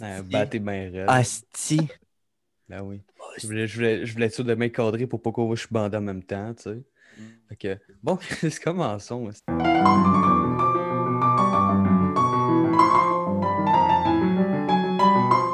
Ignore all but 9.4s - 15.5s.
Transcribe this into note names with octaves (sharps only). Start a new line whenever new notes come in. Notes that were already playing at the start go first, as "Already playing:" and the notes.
E2
F#5
E3 F5
F#5
G2
C6
F#2
D6
D3 C#6
E2 D6
B2
F3 D6
F3
B2
B2
B2 D6
G3 C#6
G2 D6
G2
F#2
D3
B2 C#6
B2
E3
A2
B5
F3 C6
C#6
F3 C6
F3
G2
G3 B5
D#3
A5
F2 A#5
F2 A5
A2 G#5
F#3
G3
D3
F#3 G#5
F#3
G3 B5
B2
F3 C6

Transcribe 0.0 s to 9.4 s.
Ouais, battez bien raide. Asti. Ben oui. Je voulais, je, voulais, je voulais être sûr de m'encadrer pour pas qu'on voit que je suis bandé en même temps, tu sais. Mm. Fait que, bon, commençons.